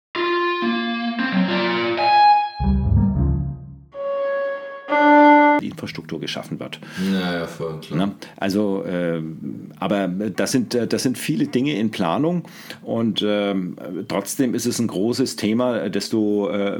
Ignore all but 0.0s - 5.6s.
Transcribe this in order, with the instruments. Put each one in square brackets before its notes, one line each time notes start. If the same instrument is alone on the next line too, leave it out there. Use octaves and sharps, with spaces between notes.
[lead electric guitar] F4
A#3
C4
F#3
F4 D5
G#5
[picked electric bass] C#2 G3
C#2 G#2
G3 A#3
C#2 C#3 F3
[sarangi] C#5
D4